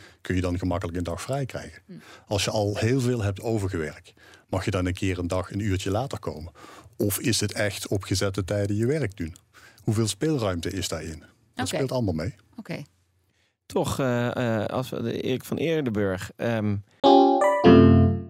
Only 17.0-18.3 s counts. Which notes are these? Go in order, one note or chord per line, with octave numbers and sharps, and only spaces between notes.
C#4 F4 G4
D5 B5
F#2 C3 A3 F4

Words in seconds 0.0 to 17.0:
kun je dan gemakkelijk een dag vrij krijgen. Als je al heel veel hebt overgewerkt, mag je dan een keer een dag een uurtje later komen? Of is het echt op gezette tijden je werk doen? Hoeveel speelruimte is daarin? Dat speelt allemaal mee. Oké. Toch, eh, eh, als we de Erik van Eerdenburg, ehm,